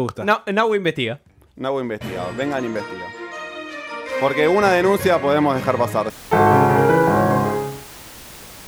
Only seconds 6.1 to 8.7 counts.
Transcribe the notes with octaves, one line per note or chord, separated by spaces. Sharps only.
G#1 A4
C#3 A4
A4
C#3
A#4
E3 B4
G#1
C#5
C#3 C5
G#4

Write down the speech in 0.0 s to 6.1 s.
gusta. No, Nahue investiga. No voy a investigar, vengan a investigar. Porque una denuncia podemos dejar pasar,